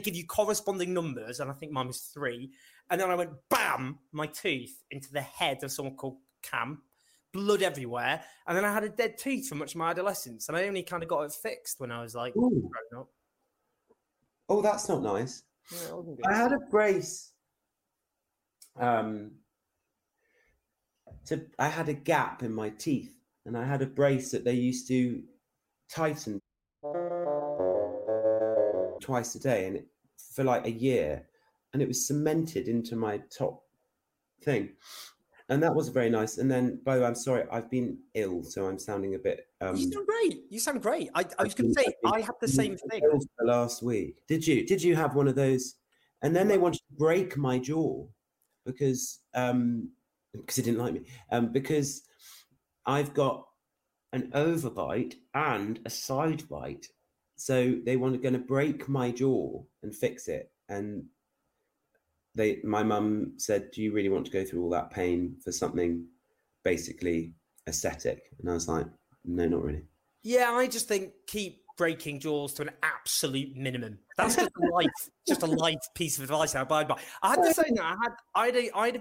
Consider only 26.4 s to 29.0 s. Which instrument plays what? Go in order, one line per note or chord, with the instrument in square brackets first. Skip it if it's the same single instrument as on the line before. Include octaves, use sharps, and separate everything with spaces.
[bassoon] D3
F3
F3
D3
D3
F#2
G#2
A2
A2
A2
G#2
F#2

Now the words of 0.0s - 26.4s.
give you corresponding numbers, and I think mine was three, and then I went bam, my tooth into the head of someone called Cam, blood everywhere, and then I had a dead tooth for much of my adolescence, and I only kind of got it fixed when I was like Ooh. grown up. oh, that's not nice. Yeah, it wasn't good. I had a brace. Um, to I had a gap in my teeth, and I had a brace that they used to tighten